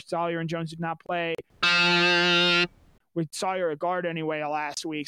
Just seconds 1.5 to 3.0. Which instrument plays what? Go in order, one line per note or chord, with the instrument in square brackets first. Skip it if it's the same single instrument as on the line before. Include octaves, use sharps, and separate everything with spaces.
[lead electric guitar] F3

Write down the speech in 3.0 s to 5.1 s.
with Salyer at guard anyway last week.